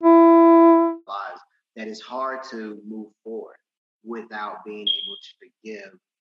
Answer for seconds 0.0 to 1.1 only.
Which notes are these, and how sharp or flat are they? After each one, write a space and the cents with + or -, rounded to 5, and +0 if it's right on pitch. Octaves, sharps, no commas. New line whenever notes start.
E4 +20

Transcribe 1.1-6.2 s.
lives that it's hard to move forward without being able to forgive